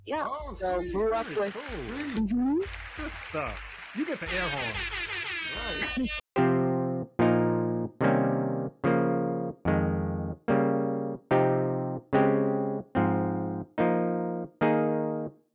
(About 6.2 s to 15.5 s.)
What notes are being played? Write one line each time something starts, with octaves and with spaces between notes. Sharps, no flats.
C3 F3 C4 G4 C5
A#2 F3 A#3 D#4 A#4
C3 D#3 G3 A#3 C#4
C#3 F3 A#3
F2 D#3 G#3
C#3 G3 A#3
C3 F3 C4 D#4 G4
C#3 G#3 C4 G4
G#2 F3 C4
F3 A#3 D#4
D#3 A#3 D#4 G#4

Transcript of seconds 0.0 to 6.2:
Yeah. Oh, so sweet. grew up with. cool. Mhm. Good stuff. You get the air horn. Right.